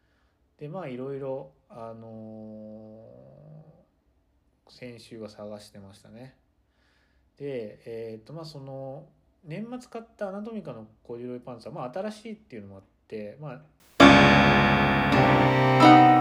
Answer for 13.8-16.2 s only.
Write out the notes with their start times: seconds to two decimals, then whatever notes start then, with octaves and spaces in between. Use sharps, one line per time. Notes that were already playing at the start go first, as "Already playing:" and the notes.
14.00 G1 C#2 C#4 F4 D5
15.12 C3 G3 A#3 D4
15.80 B3 D#4 F#5 E6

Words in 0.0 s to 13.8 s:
でまあいろいろあの先週は探してましたね。でえっ、とまあその年末買ったアナトミカのコーデュロイパンツはまあ新しいっていうのもあってまあ